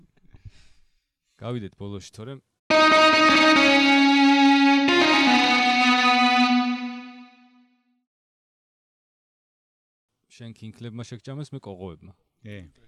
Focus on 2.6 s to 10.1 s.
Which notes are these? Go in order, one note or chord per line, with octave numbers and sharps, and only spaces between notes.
D#4
D#4
D#4
C#4
D#4
C#4
F4
D#4
C#4
B3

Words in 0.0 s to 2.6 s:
გავიდეთ ბოლოში თორემ.